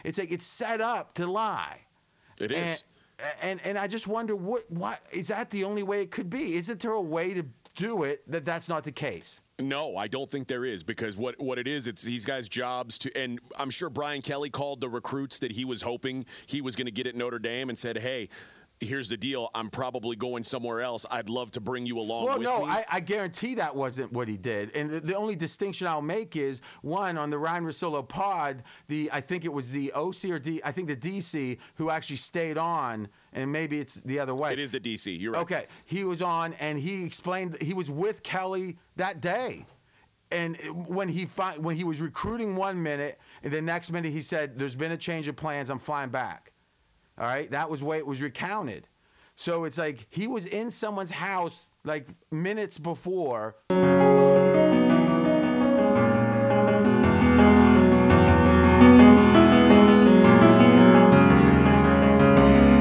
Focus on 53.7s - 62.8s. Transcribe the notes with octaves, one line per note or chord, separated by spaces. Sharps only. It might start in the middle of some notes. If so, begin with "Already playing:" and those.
Already playing: F#3 C#4
C#3
G#4
C#4
F#3
D#4
B3
E3
E3
D#4
B3
C#4
G#3
A#2
A#2
C#4
G#3
G#3
B2
E2
B3
G#3
B2
F#3
B2
E2
E2
F#3
B2
B3
G#3
B2
E4
B3
G#3
B3
F#3
A#2
E4
B3
F#3
G#3
C#3
D#2
D#2
G#3
C#3
G#3
C#3
C#2
B3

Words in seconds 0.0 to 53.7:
It's like it's set up to lie. It is. And, and and I just wonder what what is that the only way it could be? Isn't there a way to do it that that's not the case? No, I don't think there is because what what it is, it's these guys' jobs to, and I'm sure Brian Kelly called the recruits that he was hoping he was going to get at Notre Dame and said, "Hey, here's the deal. I'm probably going somewhere else. I'd love to bring you along Well, with no, me." I, I guarantee that wasn't what he did. And the, the only distinction I'll make is one on the Ryan Rosillo pod, the I think it was the OC or D, I think the DC who actually stayed on, and maybe it's the other way. it is the DC. You're right. Okay, he was on and he explained he was with Kelly that day. And when he fi- when he was recruiting one minute, and the next minute he said, "There's been a change of plans. I'm flying back." All right, that was the way it was recounted. So it's like he was in someone's house like minutes before